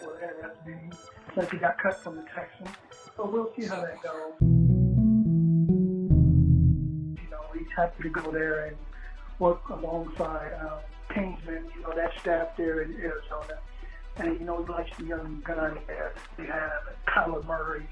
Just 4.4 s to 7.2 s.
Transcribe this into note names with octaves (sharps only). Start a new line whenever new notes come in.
C2 B2 E3
F#3
A3
E3
F#3
E1 E2 C3 D#3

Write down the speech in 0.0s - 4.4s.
were interested since he got cut from the Texans. So we'll see how that goes.